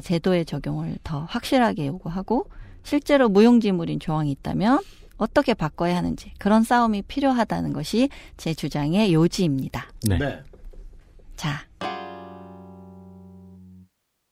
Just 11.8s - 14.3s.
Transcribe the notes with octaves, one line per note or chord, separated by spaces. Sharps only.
F#2 G3 F4 G#4 F#5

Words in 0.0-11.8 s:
제도의 적용을 더 확실하게 요구하고 실제로 무용지물인 조항이 있다면 어떻게 바꿔야 하는지 그런 싸움이 필요하다는 것이 제 주장의 요지입니다. 네. 자,